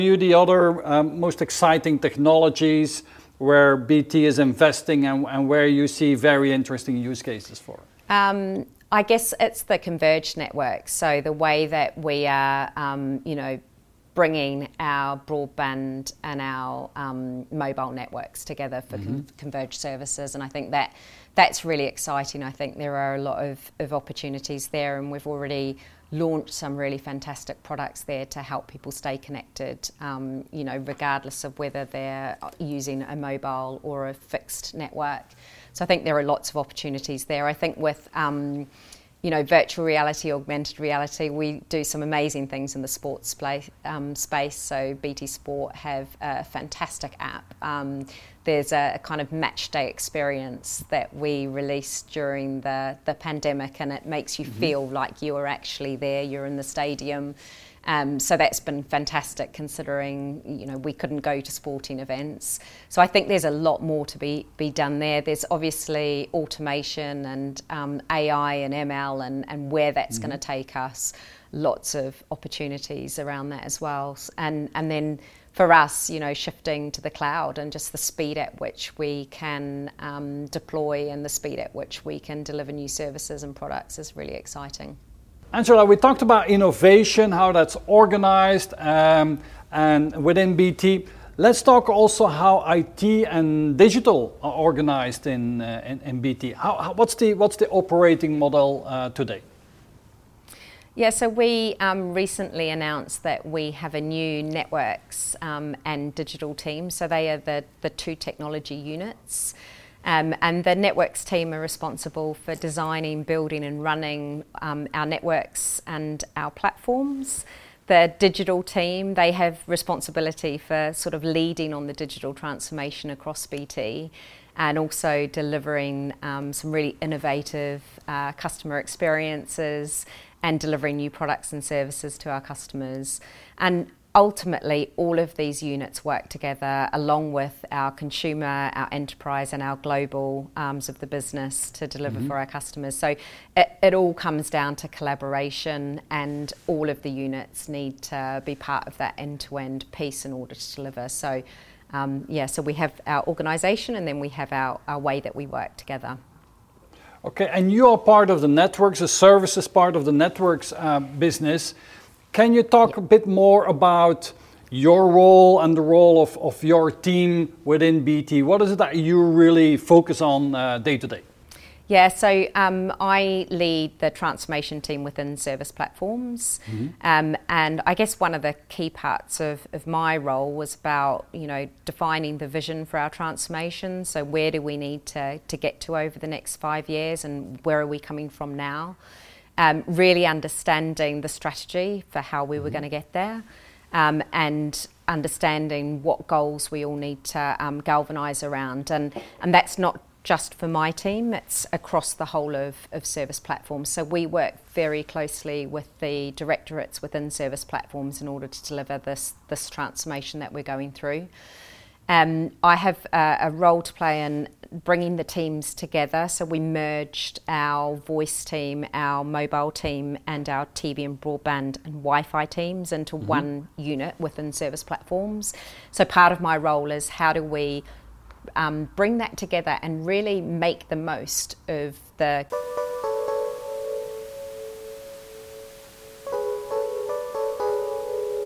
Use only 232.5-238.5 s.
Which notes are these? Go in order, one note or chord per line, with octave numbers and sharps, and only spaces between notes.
B4 D5
B4 D5
A4 C#5
A4 C#5
C#5
G#4 B4
A4 C#5
B4 D5
A4 C#5
G#4 B4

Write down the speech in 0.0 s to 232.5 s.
you the other um, most exciting technologies where BT is investing and, and where you see very interesting use cases for? Um, I guess it's the converged network. So the way that we are, um, you know, bringing our broadband and our um, mobile networks together for mm-hmm. con- converged services. And I think that that's really exciting. I think there are a lot of, of opportunities there, and we've already launched some really fantastic products there to help people stay connected, um, you know, regardless of whether they're using a mobile or a fixed network. So I think there are lots of opportunities there. I think with um, you know, virtual reality, augmented reality. We do some amazing things in the sports space. Um, space. So BT Sport have a fantastic app. Um, there's a, a, kind of match day experience that we released during the, the pandemic, and it makes you mm-hmm. feel like you are actually there. You're in the stadium. Um, so that's been fantastic considering you know we couldn't go to sporting events. So I think there's a lot more to be be done there. There's obviously automation and um, AI and ML and, and where that's mm-hmm. going to take us. Lots of opportunities around that as well. And and then for us, you know, shifting to the cloud and just the speed at which we can um, deploy and the speed at which we can deliver new services and products is really exciting. Angela, we talked about innovation, how that's organized, um, and within BT. Let's talk also how IT and digital are organized in, uh, in, in, BT. How, how, what's, the, what's the operating model uh, today? Yeah, so we um, recently announced that we have a new networks um, and digital team. So they are the, the two technology units. Um, and the networks team are responsible for designing, building, and running um, our networks and our platforms. The digital team, they have responsibility for sort of leading on the digital transformation across BT and also delivering um, some really innovative uh, customer experiences and delivering new products and services to our customers. And ultimately, all of these units work together along with our consumer, our enterprise, and our global arms of the business to deliver mm-hmm. for our customers. So it, it, all comes down to collaboration, and all of the units need to be part of that end to end piece in order to deliver. So, um, yeah, so we have our organisation and then we have our, our way that we work together. Okay, and you are part of the networks, the services part of the networks uh, business. Can you talk a bit more about your role and the role of, of your team within BT? What is it that you really focus on uh, day to day? Yeah, so um, I lead the transformation team within service platforms, mm-hmm. um, and I guess one of the key parts of, of my role was about you know defining the vision for our transformation. So where do we need to to get to over the next five years, and where are we coming from now? Um, really understanding the strategy for how we were mm-hmm. going to get there um, and understanding what goals we all need to um, galvanise around. And, and that's not just for my team, it's across the whole of, of service platforms. So we work very closely with the directorates within service platforms in order to deliver this, this transformation that we're going through. Um, I have a, a, role to play in bringing the teams together. So we merged our voice team, our mobile team, and our TV and broadband and Wi Fi teams into mm-hmm. one unit within service platforms. So part of my role is how do we um, bring that together and really make the most of the